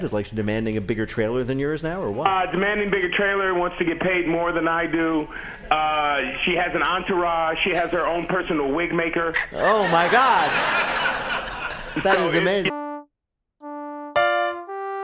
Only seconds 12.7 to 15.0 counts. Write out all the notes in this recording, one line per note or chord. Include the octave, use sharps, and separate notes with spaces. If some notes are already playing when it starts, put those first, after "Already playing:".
Already playing: D4
D4
F4 D5 F5
G4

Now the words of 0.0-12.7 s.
Is like she demanding a bigger trailer than yours now, or what? Uh, demanding bigger trailer, wants to get paid more than I do. Uh, she has an entourage. She has her own personal wig maker. Oh my God! That So is amazing.